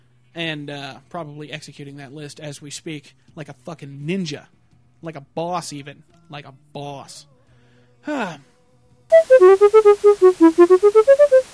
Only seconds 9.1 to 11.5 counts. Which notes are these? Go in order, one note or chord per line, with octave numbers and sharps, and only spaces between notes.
E5
C5
F#4
G4
G#4
A4
G#4
G#4
F#4
E4
F4
F#4
G#4
A4
C#5
D5
C5